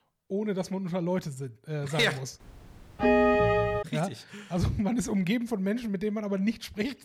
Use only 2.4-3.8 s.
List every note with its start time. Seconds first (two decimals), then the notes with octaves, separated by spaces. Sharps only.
3.00 B1 B3 G#4 D#5
3.40 A#1 A2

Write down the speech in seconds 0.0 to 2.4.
ohne dass man unter Leute sind, äh, sein Ja, muss.